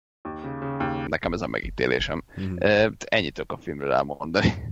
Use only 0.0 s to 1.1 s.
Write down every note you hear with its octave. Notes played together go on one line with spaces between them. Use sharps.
D#2
C#3
C#3
D#2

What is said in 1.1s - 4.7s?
nekem ez a megítélésem. E, Ennyit a filmről elmondani.